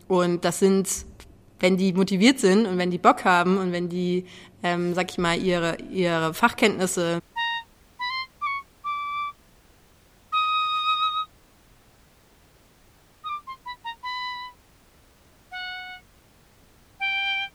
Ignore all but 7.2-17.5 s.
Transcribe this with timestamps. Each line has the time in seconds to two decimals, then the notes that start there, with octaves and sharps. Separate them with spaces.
7.36 A#5
7.99 B5
8.10 C6
8.41 D6
8.46 C#6
8.84 D6
10.32 D#6
13.24 D#6
13.29 D6
13.47 C6
13.65 B5
13.84 A#5
14.03 B5
15.51 F#5
17.00 G5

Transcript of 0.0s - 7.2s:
und das sind, wenn die motiviert sind und wenn die Bock haben und wenn die, ähm, sag ich mal, ihre, ihre Fachkenntnisse